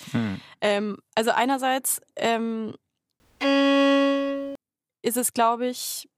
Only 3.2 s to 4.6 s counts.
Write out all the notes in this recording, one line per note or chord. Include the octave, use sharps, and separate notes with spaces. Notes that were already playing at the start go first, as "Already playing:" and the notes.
C#4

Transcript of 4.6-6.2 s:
ist es, glaube ich,